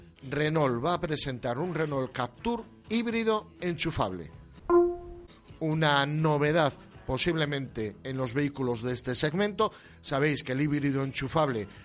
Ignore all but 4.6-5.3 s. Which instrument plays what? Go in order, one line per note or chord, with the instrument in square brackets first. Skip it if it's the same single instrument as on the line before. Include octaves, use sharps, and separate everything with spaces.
[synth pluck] F4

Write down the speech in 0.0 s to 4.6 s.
Renault va a presentar un Renault Captur híbrido enchufable.